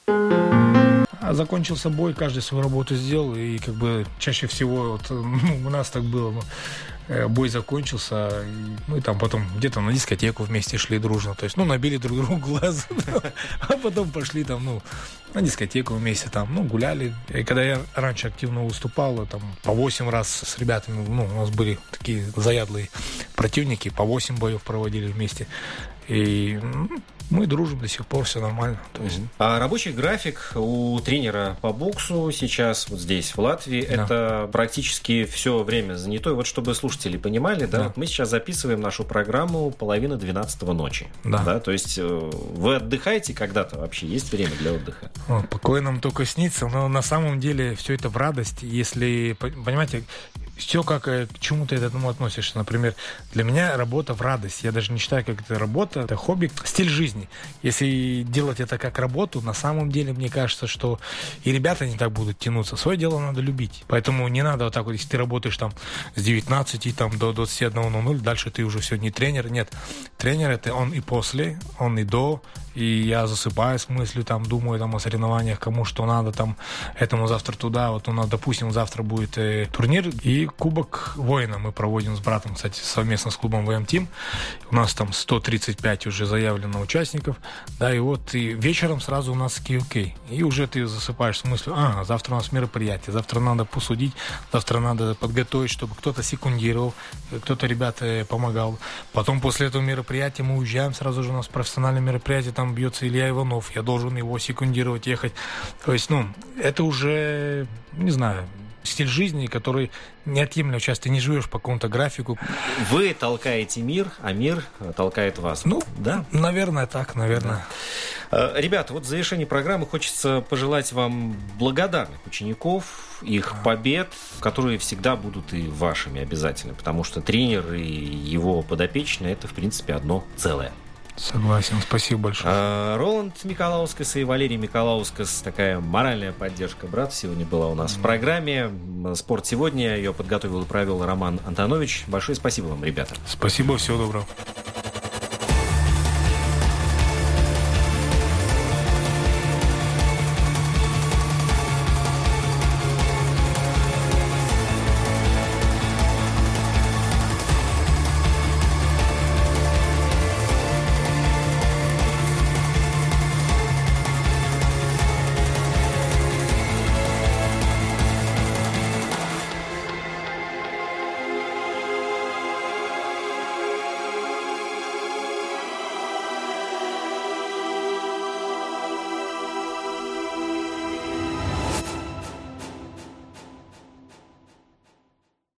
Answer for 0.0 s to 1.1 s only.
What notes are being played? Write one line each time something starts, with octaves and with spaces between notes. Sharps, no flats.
G#3
F3
A#2
C4